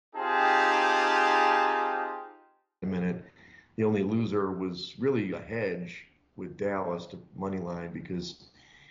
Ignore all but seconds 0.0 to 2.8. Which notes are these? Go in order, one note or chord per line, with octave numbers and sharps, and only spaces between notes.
C4 D#4 F4 G4 G#4 A5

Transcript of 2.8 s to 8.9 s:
a minute. The only loser was really a hedge with Dallas to money line because